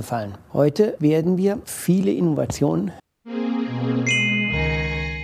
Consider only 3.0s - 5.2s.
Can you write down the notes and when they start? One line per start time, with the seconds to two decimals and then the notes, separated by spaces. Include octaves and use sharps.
3.24 A#3 C4 G#4
3.67 B2
4.07 G#3 C7 D#7 F#7
4.48 C#2 D#3 G#5 A#6 C#7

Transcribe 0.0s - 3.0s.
gefallen. Heute werden wir viele Innovationen,